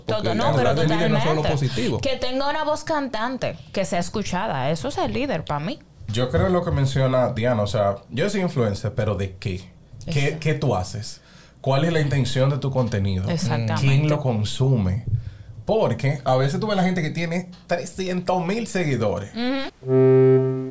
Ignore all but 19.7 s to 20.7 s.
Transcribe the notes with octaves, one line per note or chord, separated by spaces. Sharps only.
C3